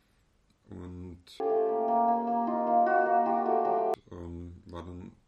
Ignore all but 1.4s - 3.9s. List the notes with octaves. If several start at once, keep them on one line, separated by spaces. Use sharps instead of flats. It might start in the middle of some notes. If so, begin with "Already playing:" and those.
Already playing: C#4 F4 G4 A4
A3
A#3
A#3
A#3
A#3
D#4 F4
A#3
A#3 F#4
A#3
F4 G4
A3 F#4
F#3 G4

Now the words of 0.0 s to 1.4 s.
und